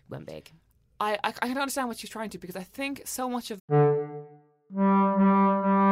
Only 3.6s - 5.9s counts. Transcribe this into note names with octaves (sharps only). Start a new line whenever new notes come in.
D3
G3
G3
G3